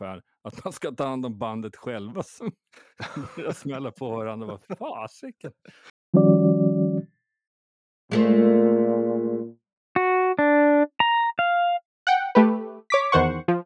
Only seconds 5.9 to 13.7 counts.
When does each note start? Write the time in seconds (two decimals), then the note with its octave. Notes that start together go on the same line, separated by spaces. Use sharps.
6.14 D#3 F3 G3 C#4 F#4 D5
8.11 A#2 G#3 A3 C5
9.96 F#4
10.39 D4
11.00 A#5
11.39 F5
12.07 F#5 G5
12.35 A3 G4 B4
12.90 C#5 D6 B6
13.12 E2 D#3 C5 F#5 C#6
13.48 F3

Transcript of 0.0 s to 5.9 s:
här, att man ska ta hand om bandet själva som smälla på varandra. Vad fasiken!